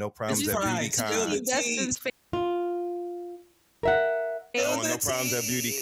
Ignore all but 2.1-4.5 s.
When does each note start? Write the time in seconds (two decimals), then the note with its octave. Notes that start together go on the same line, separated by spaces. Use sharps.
2.33 F4
3.83 A#4 E5 F#5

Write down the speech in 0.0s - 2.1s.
no problems at fine. BeautyCon. Spill the Justin's tea.